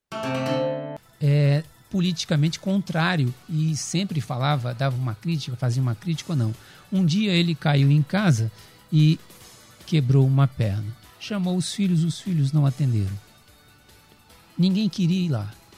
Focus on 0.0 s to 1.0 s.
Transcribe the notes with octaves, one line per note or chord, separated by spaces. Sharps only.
A3
C3
A3
D3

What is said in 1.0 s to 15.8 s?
é, politicamente contrário e sempre falava, dava uma crítica, fazia uma crítica ou não. Um dia ele caiu em casa e quebrou uma perna. Chamou os filhos, os filhos não atenderam. Ninguém queria ir lá.